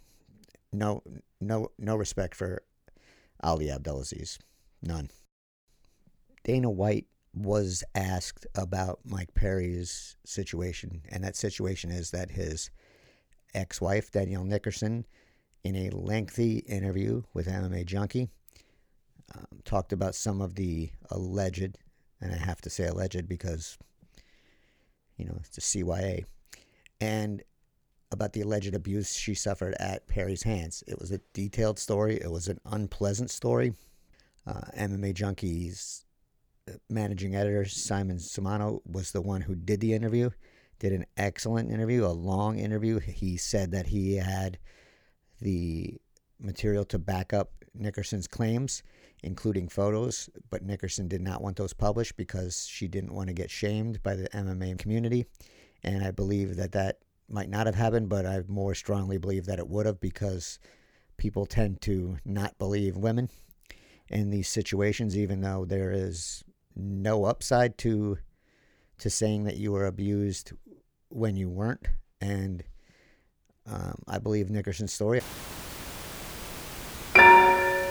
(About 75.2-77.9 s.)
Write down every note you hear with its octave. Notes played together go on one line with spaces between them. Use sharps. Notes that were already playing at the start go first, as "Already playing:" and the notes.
F#4 C#5 A#5 A6 D7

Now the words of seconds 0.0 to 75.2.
no no no respect for Ali Abdelaziz. None. Dana White was asked about Mike Perry's situation, and that situation is that his ex wife, Danielle Nickerson, in a lengthy interview with MMA Junkie, um, talked about some of the alleged, and I have to say alleged because, you know, it's a CYA, and about the alleged abuse she suffered at Perry's hands. It was a detailed story, it was an unpleasant story. Uh, MMA Junkie's uh, managing editor, Simon Samano, was the one who did the interview did an excellent interview, a long interview. He said that he had the material to back up Nickerson's claims, including photos, but Nickerson did not want those published because she didn't want to get shamed by the MMA community. And I believe that that might not have happened, but I more strongly believe that it would have because people tend to not believe women in these situations, even though there is no upside to to saying that you were abused when you weren't. And um, I believe Nickerson's story.